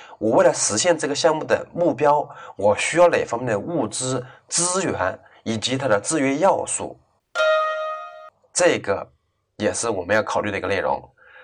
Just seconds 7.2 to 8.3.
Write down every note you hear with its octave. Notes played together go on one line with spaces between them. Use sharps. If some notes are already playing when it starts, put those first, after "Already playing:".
D#5 F5